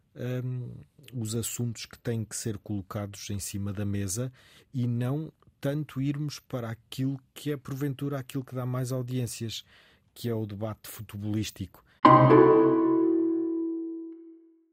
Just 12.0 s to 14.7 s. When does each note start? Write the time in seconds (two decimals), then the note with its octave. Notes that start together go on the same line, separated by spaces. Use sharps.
12.05 C#2 C3 C4 D#4 B5 C6
12.30 E4 F#4 A4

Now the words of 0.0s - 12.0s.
ehm, os assuntos que têm que ser colocados em cima da mesa e não tanto irmos para aquilo que é porventura aquilo que dá mais audiências, que é o debate futebolístico,